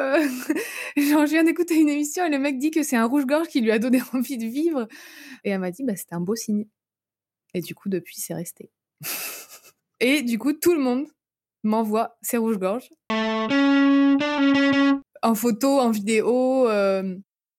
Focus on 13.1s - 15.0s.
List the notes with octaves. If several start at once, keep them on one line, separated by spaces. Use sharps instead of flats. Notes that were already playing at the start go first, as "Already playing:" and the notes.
Already playing: A3
C#4
D4
C#4
C#4
C#4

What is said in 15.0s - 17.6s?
en photo, en vidéo. Euh,